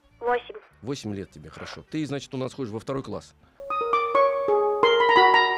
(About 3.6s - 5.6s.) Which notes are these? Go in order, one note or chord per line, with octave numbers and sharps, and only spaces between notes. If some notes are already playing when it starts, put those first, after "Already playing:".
Already playing: C#5
D#6
A#4
D6
C#5 C#6
G#4
A#4 C6
B5
A#5
F#4 B5
A#5